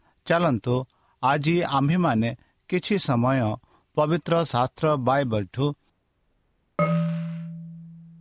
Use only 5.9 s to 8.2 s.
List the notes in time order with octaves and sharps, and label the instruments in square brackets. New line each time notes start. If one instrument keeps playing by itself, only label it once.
[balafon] E3